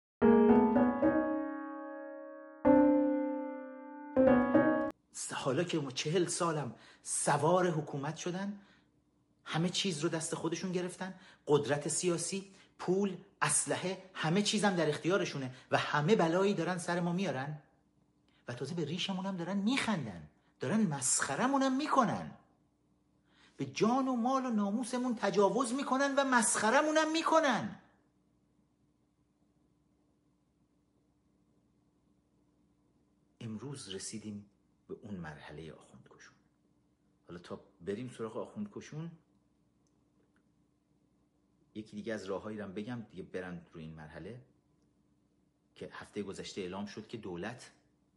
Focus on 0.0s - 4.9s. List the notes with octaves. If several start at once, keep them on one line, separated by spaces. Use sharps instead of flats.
G#3 A#3
A3 B3
B3 C#4
C#4 D#4
C4 D4
C4
B3 C#4
C#4 D#4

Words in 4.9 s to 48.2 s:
حالا که چهل سالم سوار حکومت شدن همه چیز رو دست خودشون گرفتن قدرت سیاسی پول اسلحه همه چیزم در اختیارشونه و همه بلایی دارن سر ما میارن. و تازه به ریشمون هم دارن میخندن. دارن مسخرمون هم می‌کنن. به جان و مال و ناموسمون تجاوز می‌کنن و مسخرمون هم می‌کنن. امروز رسیدیم به اون مرحله آخوند کشون حالا تا بریم سراغ آخوند کشون یکی دیگه از راههایی رو بگم دیگه برن رو این مرحله که هفته گذشته اعلام شد که دولت